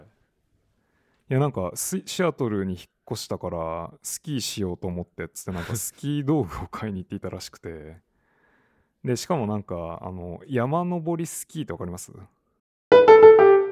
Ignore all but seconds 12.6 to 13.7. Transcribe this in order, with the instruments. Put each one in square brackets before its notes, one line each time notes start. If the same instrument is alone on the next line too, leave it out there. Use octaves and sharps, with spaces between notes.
[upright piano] B4
A4
A4
G4